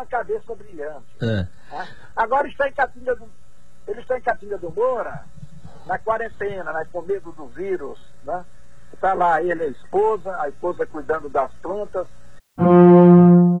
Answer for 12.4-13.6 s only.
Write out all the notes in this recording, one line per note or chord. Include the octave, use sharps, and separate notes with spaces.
F3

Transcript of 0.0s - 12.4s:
cabeça brilhante. É. Né? Agora está em Catinga do, ele está em Catinga do Moura, na quarentena, né, com medo do vírus, né? Está lá ele e a esposa, a esposa cuidando das plantas